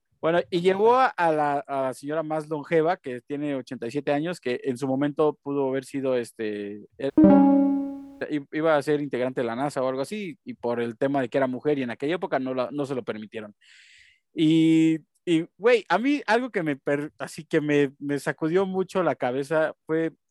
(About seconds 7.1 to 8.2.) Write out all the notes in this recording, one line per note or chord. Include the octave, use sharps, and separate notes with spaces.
D#4
G3
C#4